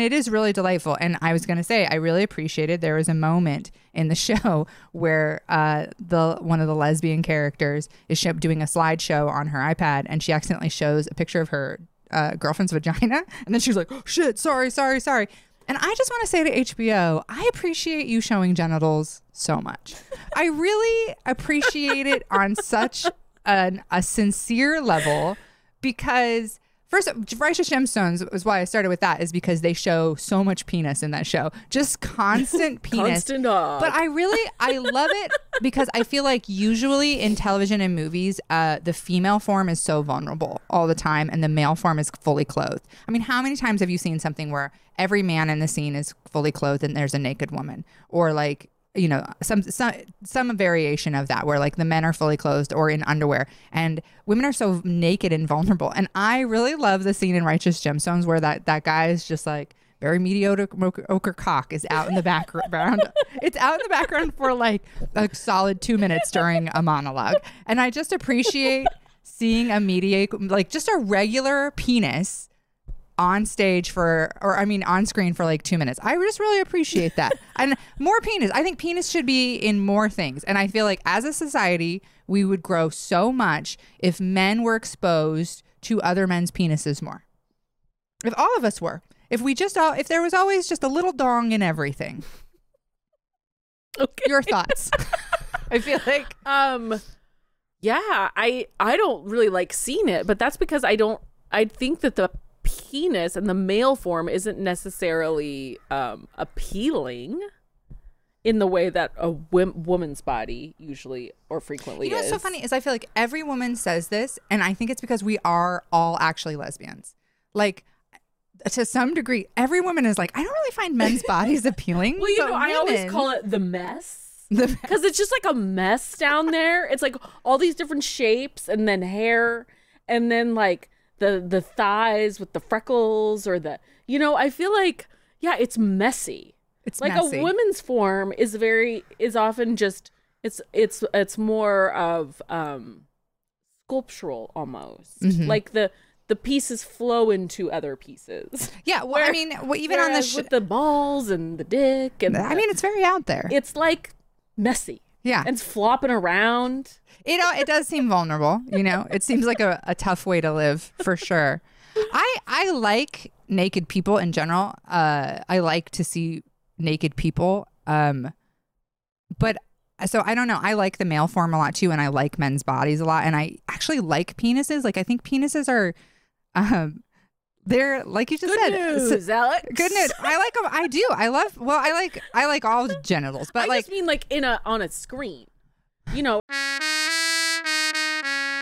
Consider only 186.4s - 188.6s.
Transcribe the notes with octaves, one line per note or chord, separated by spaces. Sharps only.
C#4
D#4
E4
D#4
D#4
C#4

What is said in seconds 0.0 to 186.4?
it is really delightful and i was going to say i really appreciated there was a moment in the show where uh the one of the lesbian characters is doing a slideshow on her ipad and she accidentally shows a picture of her uh, girlfriend's vagina and then she's like oh, shit sorry sorry sorry and I just want to say to HBO, I appreciate you showing genitals so much. I really appreciate it on such an, a sincere level because first righteous gemstones is why i started with that is because they show so much penis in that show. Just constant penis. Constant but i really i love it because i feel like usually in television and movies uh, the female form is so vulnerable all the time and the male form is fully clothed. I mean how many times have you seen something where every man in the scene is fully clothed and there's a naked woman? Or like you know some some some variation of that where like the men are fully clothed or in underwear and women are so naked and vulnerable. And i really love the scene in righteous gemstones where that that guy is just like very mediocre ochre cock is out in the background. It's out in the background for like a solid two minutes during a monologue. And i just appreciate seeing a mediocre like just a regular penis on stage for, or I mean, on screen for like two minutes. I just really appreciate that. and more penis. I think penis should be in more things. And I feel like as a society, we would grow so much if men were exposed to other men's penises more. If all of us were. If we just all, if there was always just a little dong in everything. Okay. Your thoughts? I feel like Um yeah, I I don't really like seeing it, but that's because I don't I think that the penis and the male form isn't necessarily um appealing in the way that a wom- woman's body usually or frequently You know is. what's so funny is I feel like every woman says this, and I think it's because we are all actually lesbians. Like to some degree, every woman is like, I don't really find men's bodies appealing. Well, you know, I always call it the mess. Because it's just like a mess down there. It's like all these different shapes and then hair and then like the the thighs with the freckles or the you know, I feel like yeah, it's messy. It's like messy. a woman's form is very is often just it's it's it's more of um sculptural almost. Mm-hmm. Like the the pieces flow into other pieces. yeah. Well, I mean, well, even on the, sh- with the balls and the dick and I the- mean, it's very out there. it's like messy. Yeah. And it's flopping around. it uh, it does seem vulnerable you know? It seems like a, a tough way to live for sure. I i like naked people in general. Uh i like to see naked people um but so i don't know. I like the male form a lot too and i like men's bodies a lot and i actually like penises. Like i think penises are um they're like you just Good said news, Alex. good news i like them i do i love well i like i like all genitals but I like just mean like in a on a screen. You know,